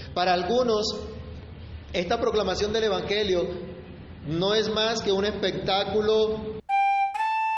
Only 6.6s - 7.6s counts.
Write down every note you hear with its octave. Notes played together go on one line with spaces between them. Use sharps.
G5
G#5
A5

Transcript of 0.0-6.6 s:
Para algunos, esta proclamación del Evangelio no es más que un espectáculo